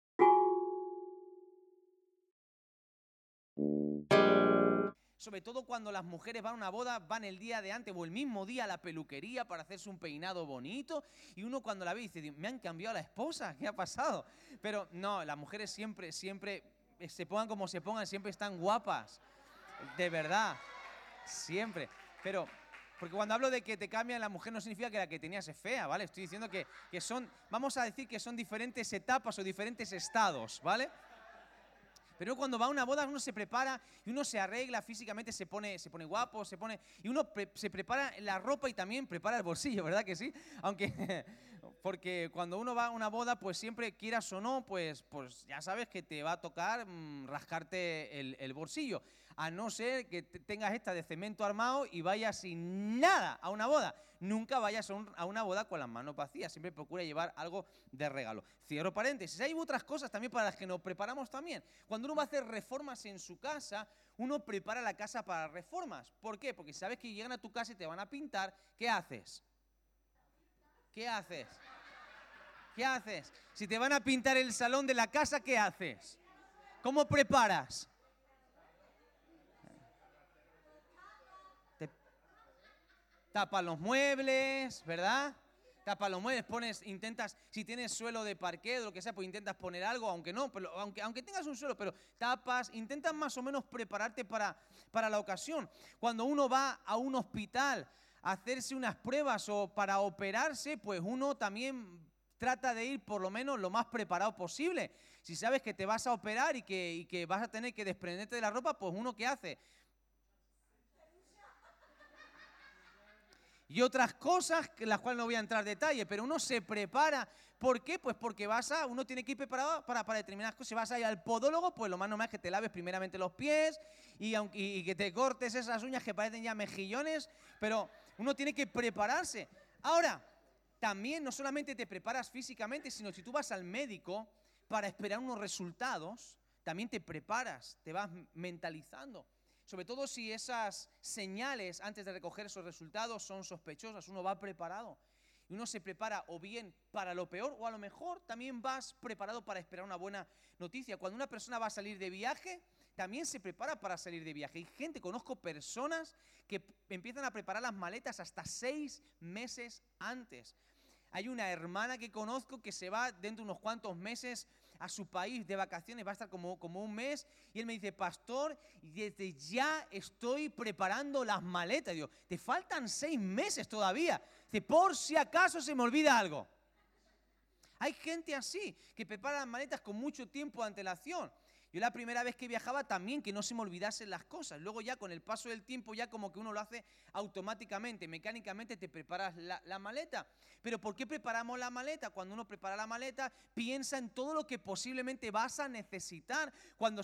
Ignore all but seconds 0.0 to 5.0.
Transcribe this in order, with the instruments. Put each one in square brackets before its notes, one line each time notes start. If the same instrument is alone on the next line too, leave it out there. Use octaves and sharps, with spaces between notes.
[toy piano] F4 F#4 G#4 G#5 C#6
[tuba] D2
[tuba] A#1 [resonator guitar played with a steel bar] G3 G#3